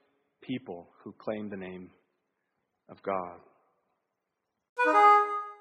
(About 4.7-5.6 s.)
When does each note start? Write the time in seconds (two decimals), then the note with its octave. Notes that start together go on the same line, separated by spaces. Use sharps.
4.78 B4
4.86 D#4
4.93 G#4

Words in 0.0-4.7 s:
people who claim the name of God.